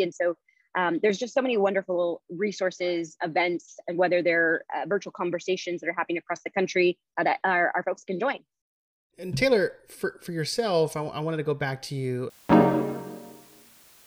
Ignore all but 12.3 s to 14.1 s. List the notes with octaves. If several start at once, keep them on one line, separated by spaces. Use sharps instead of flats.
C#3 F#3 G3 A#3 D#4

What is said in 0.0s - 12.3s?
And so um, there's just so many wonderful resources, events, and whether they're uh, virtual conversations that are happening across the country uh, that our, our folks can join. And Taylor, for, for yourself, I, I wanted to go back to you.